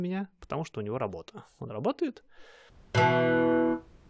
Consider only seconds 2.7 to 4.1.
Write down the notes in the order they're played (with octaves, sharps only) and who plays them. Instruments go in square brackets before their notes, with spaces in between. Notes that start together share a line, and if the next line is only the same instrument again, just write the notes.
[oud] B2 E3